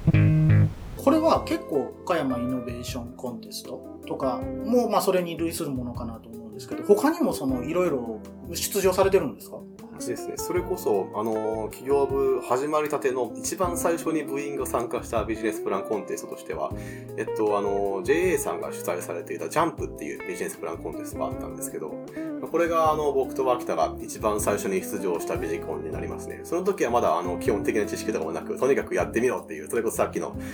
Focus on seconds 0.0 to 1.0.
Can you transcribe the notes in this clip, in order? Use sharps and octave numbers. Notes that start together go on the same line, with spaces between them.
E3
G#2 D#3
G#2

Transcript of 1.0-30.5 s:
これは結構岡山イノベーションコンテストとかもまあそれに類するものかなと思うんですけど他にもそのいろいろ出場されてるんですか？そうですね。それこそ、あの、企業部始まりたての一番最初に部員が参加したビジネスプランコンテストとしては、えっと、あの、JA さんが主催されていたジャンプっていうビジネスプランコンテストがあったんですけど、これが、あの、僕と脇田が一番最初に出場したビジコンになりますね。その時はまだ、あの、基本的な知識とかもなく、とにかくやってみろっていう、それこそさっきの